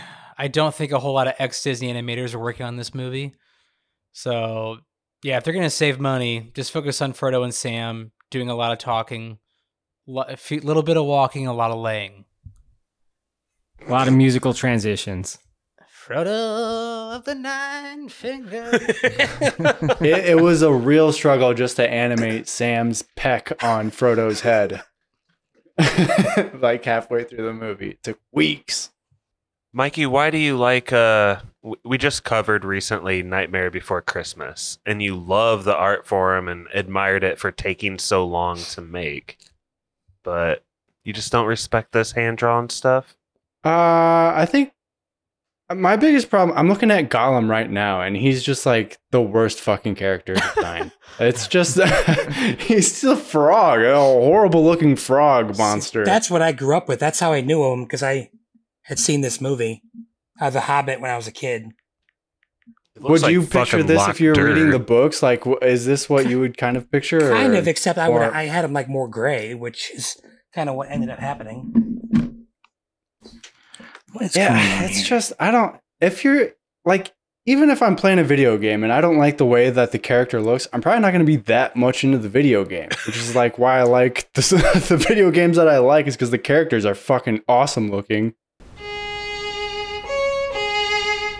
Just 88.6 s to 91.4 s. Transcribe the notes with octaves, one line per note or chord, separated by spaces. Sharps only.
G#4
C#5
G#4